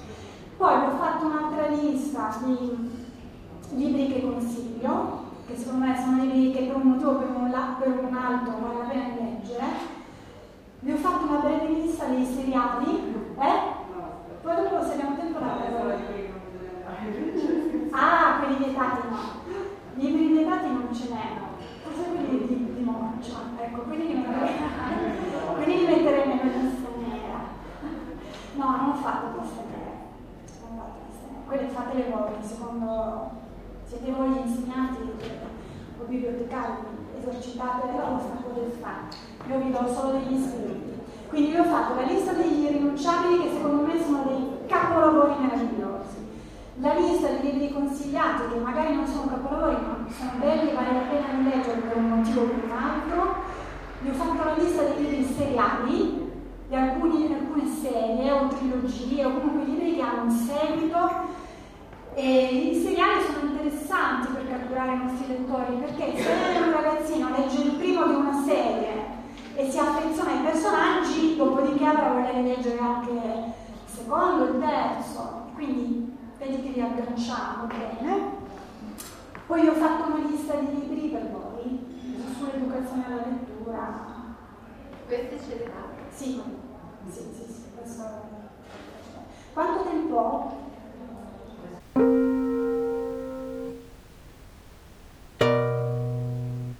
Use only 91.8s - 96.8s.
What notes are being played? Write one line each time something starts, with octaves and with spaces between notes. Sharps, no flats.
C4 A#4
B2 A#4 D5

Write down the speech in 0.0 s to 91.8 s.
Poi ho fatto un'altra lista di libri che consiglio, che secondo me sono libri che per un motivo o per per un altro vale la pena leggere. Vi ho fatto una breve lista dei seriali, eh? Poi dopo se abbiamo tempo la Ah, quelli vietati no. Libri vietati non ce n'erano. Forse quelli di, di Moccia, ecco, quelli li metterei, quelli li metterei nella lista nera. No, non ho fatto queste nere. Non ho fatto queste nere. Quelle fatele voi, secondo siete voi gli insegnanti o bibliotecari, esercitate la vostra podestà. Io vi do solo degli iscritti. Quindi vi ho fatto la lista degli irrinunciabili che secondo me sono dei capolavori meravigliosi. La lista dei libri consigliati che magari non sono capolavori ma sono belli e vale la pena di leggere per un motivo o per un altro. Vi ho fatto la lista dei libri seriali, di, alcuni, di alcune serie o trilogie o comunque libri che hanno un seguito e I seriali sono interessanti per catturare i nostri lettori perché se un ragazzino legge il primo di una serie e si affeziona ai personaggi, dopodiché avrà voglia di leggere anche il secondo, il terzo, quindi vedi che li agganciamo bene. Poi ho fatto una lista di libri per voi sull'educazione alla lettura. Queste ce le ha? Sì, sì, sì, sì. Quanto tempo ho?